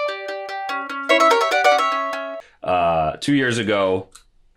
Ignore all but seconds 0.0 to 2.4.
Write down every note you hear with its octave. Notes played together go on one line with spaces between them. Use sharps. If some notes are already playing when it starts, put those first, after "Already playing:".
Already playing: D5
G4
G4
G4
C#4
C#4
E4 C#5 E5
C#5 E5
G4 A#4 C#5
C#5 E5
G4 D5 F#5
D5 F#5
C#4
C#5 E5
C#4
C#4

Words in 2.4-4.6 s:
uh 2 years ago